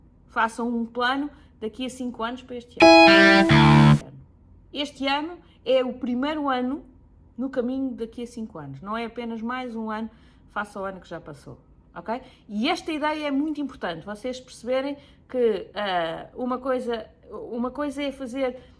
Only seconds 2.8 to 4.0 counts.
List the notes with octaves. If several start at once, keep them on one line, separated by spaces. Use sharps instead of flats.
E4 G#5
G3
D2